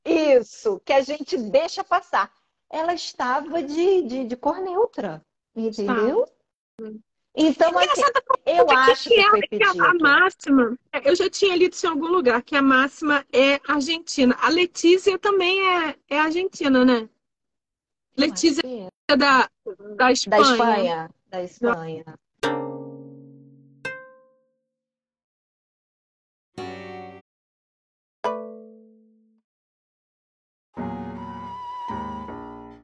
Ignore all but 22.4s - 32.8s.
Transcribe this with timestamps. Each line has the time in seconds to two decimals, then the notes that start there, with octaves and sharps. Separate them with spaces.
22.43 C#3 A#3 C4 D4
23.85 C5
26.58 G2 F#3 C#4 F#4 G4 D5
28.24 A3 B4 D5
30.77 E2 A#2 F#3 G#4
31.19 B5
31.88 D#2 G#2 A#5
32.28 A#1